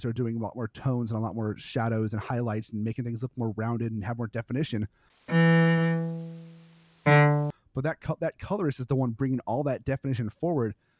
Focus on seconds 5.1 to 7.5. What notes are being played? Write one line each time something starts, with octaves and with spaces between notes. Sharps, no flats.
E3
D3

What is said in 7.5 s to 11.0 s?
But that co- that colorist is the one bringing all that definition forward.